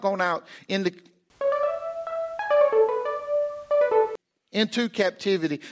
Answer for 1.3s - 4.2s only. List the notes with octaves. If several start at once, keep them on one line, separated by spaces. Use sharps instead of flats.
C#5
D5
E5
E5
G#5
D5
C#5
A4
B4
D5
D5
B4
A4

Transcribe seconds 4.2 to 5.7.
into captivity.